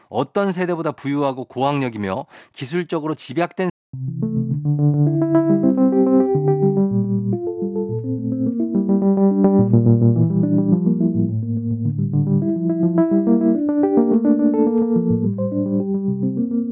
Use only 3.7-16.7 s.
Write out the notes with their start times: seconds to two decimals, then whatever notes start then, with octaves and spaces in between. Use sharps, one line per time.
3.93 C3
4.08 E3
4.23 A3
4.37 C3
4.51 D3
4.65 D3
4.79 D3
4.94 D3
5.07 E4
5.22 E4
5.35 E4
5.50 G3
5.63 C4
5.77 C4
5.92 G4
6.07 C4
6.20 G4
6.35 D3
6.48 G4
6.62 G3
6.77 G3
6.91 A#2
7.05 G3
7.18 A#2
7.33 F4
7.47 A4
7.62 G3
7.76 A4
7.89 A#2
8.04 C4
8.18 A3
8.32 C4
8.47 A#3
8.60 E4
8.75 G3
8.89 G3
9.02 G3
9.17 G3
9.31 D4
9.44 G3
9.59 A#2
9.73 A#2
9.87 A#2
10.01 A#2
10.16 E3
10.30 G3
10.43 D4
10.58 G3
10.72 F3
10.86 A#3
11.01 E4
11.15 A2
11.29 A2
11.43 A#3
11.57 A#3
11.71 A2
11.85 D3
11.99 G3
12.13 D3
12.27 G3
12.42 E4
12.56 F3
12.70 E4
12.83 F3
12.98 E4
13.12 G3
13.27 A#3
13.41 E4
13.55 D4
13.69 D4
13.83 G4
13.97 A#3
14.12 A3
14.24 D4
14.39 D4
14.54 A4
14.67 A#3
14.82 A#3
14.96 F3
15.10 A2
15.24 G3
15.38 C5
15.52 D4
15.66 G3
15.80 G4
15.95 G3
16.08 C3
16.23 C4
16.37 A#3
16.51 A#3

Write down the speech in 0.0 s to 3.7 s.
어떤 세대보다 부유하고 고학력이며 기술적으로 집약된